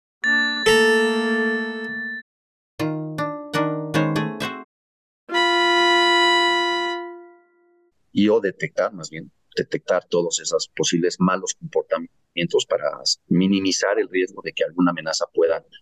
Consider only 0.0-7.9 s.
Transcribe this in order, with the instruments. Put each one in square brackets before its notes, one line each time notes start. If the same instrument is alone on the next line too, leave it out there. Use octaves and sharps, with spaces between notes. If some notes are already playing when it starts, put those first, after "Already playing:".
[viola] A#3 D4 [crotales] A6
[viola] A3 A#3 [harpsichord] A4 A#5
[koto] D#3 F4
D4
D#3 D4 A#4 F#5
D#3 G#3 B3 C#4 C5 C#5
A3 G#4
C4 F#4 C5 E5
[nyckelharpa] F4 B5